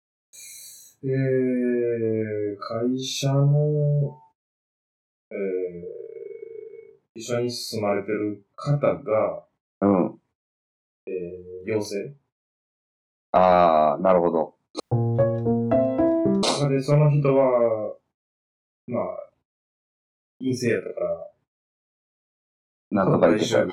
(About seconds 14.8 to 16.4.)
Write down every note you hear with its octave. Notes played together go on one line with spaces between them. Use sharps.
A#2
A#2 C#5
A#3
C4 E5
E4
G3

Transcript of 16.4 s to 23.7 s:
で、その人は、まあ、陰性やったから、なんとかいけた。